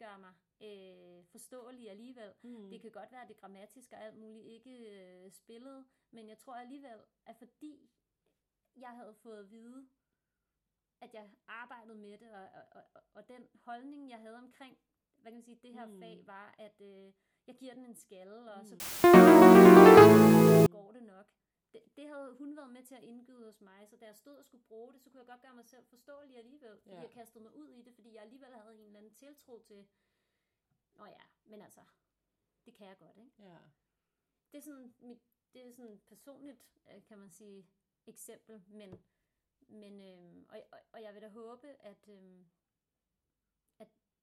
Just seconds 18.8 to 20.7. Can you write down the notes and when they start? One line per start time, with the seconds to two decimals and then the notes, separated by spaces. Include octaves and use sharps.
19.04 F4
19.13 F#3 A#3 D#4 F#4
19.27 E4
19.42 F#4
19.55 G4
19.65 F4
19.77 G4
19.86 A4
19.97 A2 E3 A3 G#4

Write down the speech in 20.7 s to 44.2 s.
går det nok. Det, det havde hun været med til at indgyde hos mig, så da jeg stod og skulle bruge det, så kunne jeg godt gøre mig selv forståelig alligevel, fordi ja. jeg kastede mig ud i det, fordi jeg alligevel havde en eller anden tiltro til, nå ja, men altså, det kan jeg godt, ikke? Ja. Det er sådan, mit, det er sådan personligt, øh, kan man sige, eksempel, men men, øhm, og, og, og jeg vil da håbe, at, øhm, at,